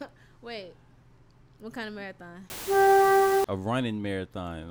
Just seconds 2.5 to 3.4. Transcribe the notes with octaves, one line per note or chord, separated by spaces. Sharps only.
G4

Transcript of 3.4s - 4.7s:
a running marathon.